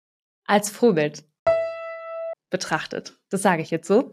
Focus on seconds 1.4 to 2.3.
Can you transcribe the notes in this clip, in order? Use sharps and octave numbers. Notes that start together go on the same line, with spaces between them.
E5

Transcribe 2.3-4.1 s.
betrachtet. Das sage ich jetzt so.